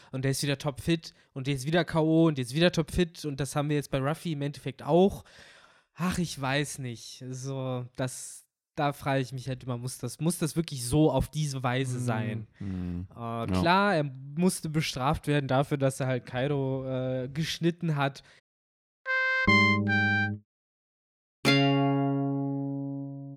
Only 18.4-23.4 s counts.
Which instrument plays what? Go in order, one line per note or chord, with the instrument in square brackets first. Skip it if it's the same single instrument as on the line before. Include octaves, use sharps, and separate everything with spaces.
[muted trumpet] C5
[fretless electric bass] G#2 G3 [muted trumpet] C6
[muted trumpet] G5
[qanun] C#3 C#4 F5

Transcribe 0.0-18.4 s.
und er ist wieder topfit und er ist wieder K.O. und jetzt wieder topfit und das haben wir jetzt bei Ruffy im Endeffekt auch. Ach, ich weiß nicht. So, das, da frage ich mich halt immer, muss das, muss das wirklich so auf diese Weise Mhm. sein? Mhm. Äh, Klar, er musste bestraft werden dafür, dass er halt Kaido äh, geschnitten hat,